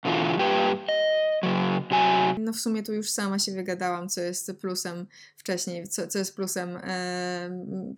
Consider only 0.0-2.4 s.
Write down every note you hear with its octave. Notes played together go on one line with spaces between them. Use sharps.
B2 D3 E3 F4
G2 A#2 G4 B4
D#5
C#3 F#3
C3 F#3 G#5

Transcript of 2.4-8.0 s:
no w sumie tu już sama się wygadałam, co jest plusem wcześniej, co, co jest plusem e,